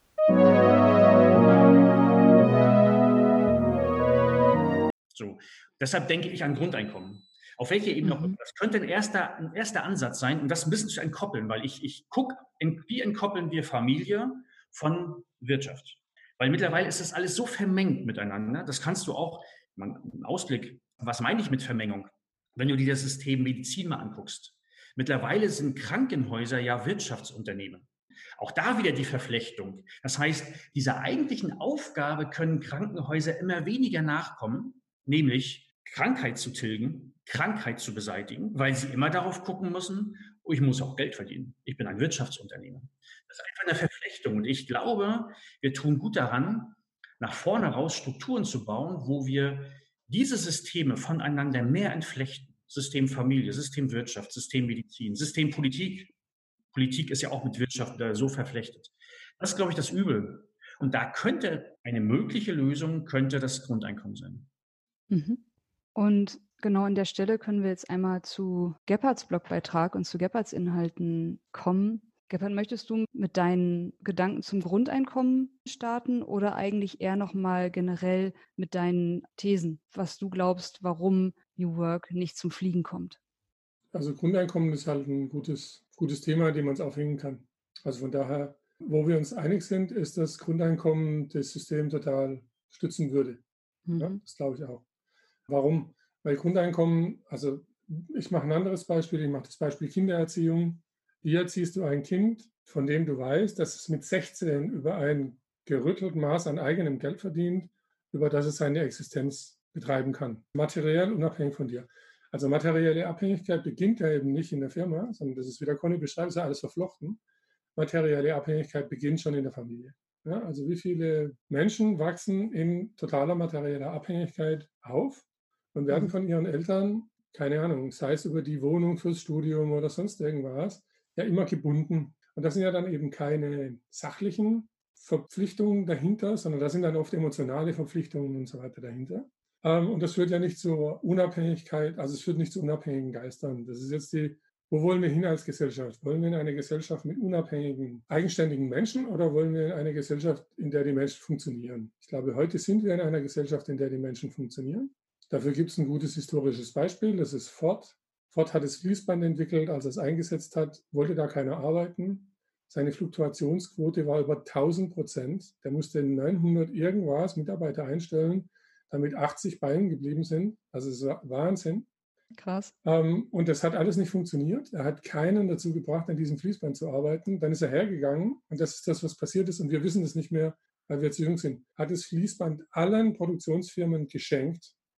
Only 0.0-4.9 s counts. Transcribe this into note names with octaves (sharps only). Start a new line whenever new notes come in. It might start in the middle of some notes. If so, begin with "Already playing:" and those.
D#5
G#2 F#3 B3 C#5
D#5
E5
D#5
A#2 F#3 A#3 C#4
B2 G#3 B3 D#5
E5
D#5
E2 B2 A#3 D#5
D#5
C#5
C#5
B4
C#5
D#5
B5
F#2 D#3 A#3 A#5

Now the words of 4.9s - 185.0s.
So. Deshalb denke ich an Grundeinkommen. Auf welcher Ebene mhm. Das könnte ein erster, ein erster Ansatz sein, um das ein bisschen zu entkoppeln, weil ich, ich gucke, wie entkoppeln wir Familie von Wirtschaft? Weil mittlerweile ist das alles so vermengt miteinander. Das kannst du auch, man, ein Ausblick, was meine ich mit Vermengung? Wenn du dir das System Medizin mal anguckst. Mittlerweile sind Krankenhäuser ja Wirtschaftsunternehmen. Auch da wieder die Verflechtung. Das heißt, dieser eigentlichen Aufgabe können Krankenhäuser immer weniger nachkommen, nämlich Krankheit zu tilgen, Krankheit zu beseitigen, weil sie immer darauf gucken müssen, ich muss auch Geld verdienen. Ich bin ein Wirtschaftsunternehmer. Das ist einfach eine Verflechtung. Und ich glaube, wir tun gut daran, nach vorne raus Strukturen zu bauen, wo wir diese Systeme voneinander mehr entflechten. System Familie, System Wirtschaft, System Medizin, System Politik. Politik ist ja auch mit Wirtschaft so verflechtet. Das ist, glaube ich, das Übel. Und da könnte eine mögliche Lösung, könnte das Grundeinkommen sein. Mhm. Und genau an der Stelle können wir jetzt einmal zu Gebhards Blogbeitrag und zu Gebhards Inhalten kommen. Gebhard, möchtest du mit deinen Gedanken zum Grundeinkommen starten oder eigentlich eher nochmal generell mit deinen Thesen, was du glaubst, warum New Work nicht zum Fliegen kommt? Also Grundeinkommen ist halt ein gutes, gutes Thema, dem man es aufhängen kann. Also von daher, wo wir uns einig sind, ist, dass Grundeinkommen das System total stützen würde. Mhm. Ja, das glaube ich auch. Warum? Weil Grundeinkommen, also ich mache ein anderes Beispiel, ich mache das Beispiel Kindererziehung. Wie erziehst du ein Kind, von dem du weißt, dass es mit 16 über ein gerütteltes Maß an eigenem Geld verdient, über das es seine Existenz betreiben kann. Materiell unabhängig von dir. Also materielle Abhängigkeit beginnt ja eben nicht in der Firma, sondern das ist, wie der Conny beschreibt, ist ja alles verflochten. Materielle Abhängigkeit beginnt schon in der Familie. Ja, also wie viele Menschen wachsen in totaler materieller Abhängigkeit auf und werden mhm. von ihren Eltern, keine Ahnung, sei es über die Wohnung fürs Studium oder sonst irgendwas, ja immer gebunden. Und das sind ja dann eben keine sachlichen Verpflichtungen dahinter, sondern das sind dann oft emotionale Verpflichtungen und so weiter dahinter. Ähm, und das führt ja nicht zur Unabhängigkeit, also es führt nicht zu unabhängigen Geistern. Das ist jetzt die, wo wollen wir hin als Gesellschaft? Wollen wir in eine Gesellschaft mit unabhängigen, eigenständigen Menschen oder wollen wir in eine Gesellschaft, in der die Menschen funktionieren? Ich glaube, heute sind wir in einer Gesellschaft, in der die Menschen funktionieren. Dafür gibt es ein gutes historisches Beispiel, das ist Ford. Ford hat das Fließband entwickelt, als er es eingesetzt hat, wollte da keiner arbeiten. Seine Fluktuationsquote war über 1000 Prozent. Der musste 900 irgendwas Mitarbeiter einstellen, damit 80 Beinen geblieben sind. Also es war Wahnsinn. Krass. Ähm, und das hat alles nicht funktioniert. Er hat keinen dazu gebracht, an diesem Fließband zu arbeiten. Dann ist er hergegangen und das ist das, was passiert ist. Und wir wissen es nicht mehr, weil wir zu jung sind. Hat das Fließband allen Produktionsfirmen geschenkt